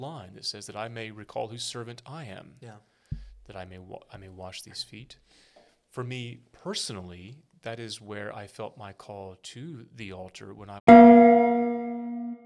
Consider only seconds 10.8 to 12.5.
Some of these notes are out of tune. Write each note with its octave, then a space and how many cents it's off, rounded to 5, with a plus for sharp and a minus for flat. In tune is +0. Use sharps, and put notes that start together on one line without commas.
A#3 +35 F5 -25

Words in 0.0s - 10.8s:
line that says that I may recall whose servant I am, Yeah. that I may wa- I may wash these feet. For me personally, that is where I felt my call to the altar when I